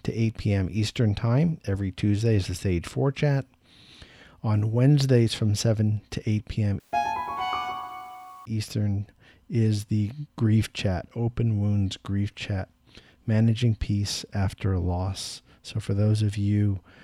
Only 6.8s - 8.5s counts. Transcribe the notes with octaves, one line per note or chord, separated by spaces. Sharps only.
F5 G#5
A5
B5
C#6
F#5 B5
D6
C#6